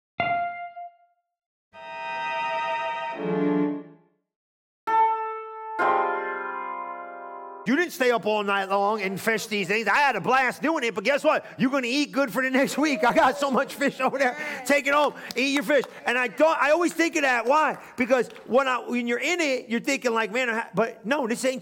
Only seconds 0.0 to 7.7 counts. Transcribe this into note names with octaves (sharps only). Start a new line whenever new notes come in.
F5
E5 G5 A#5 D#6
E3 F#3 G#3 A3 D4 F4
A4
G3 G#3 C4 F4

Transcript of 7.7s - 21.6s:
You didn't stay up all night long and fish these things. I had a blast doing it, but guess what? You're going to eat good for the next week. I got so much fish over there. Take it home, eat your fish. And I thought, I always think of that. Why? Because when, I, when you're in it, you're thinking like, man, but no, this ain't